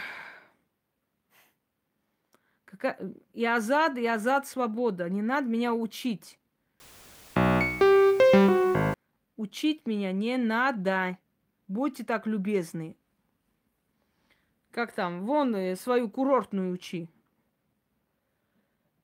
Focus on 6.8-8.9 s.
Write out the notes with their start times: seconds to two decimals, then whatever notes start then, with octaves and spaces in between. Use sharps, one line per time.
7.36 B1
7.61 C#7
7.81 G4
8.20 C5
8.33 G3
8.48 F#4
8.75 G#1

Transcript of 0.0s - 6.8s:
Какая... И азад, и азад свобода. Не надо меня учить.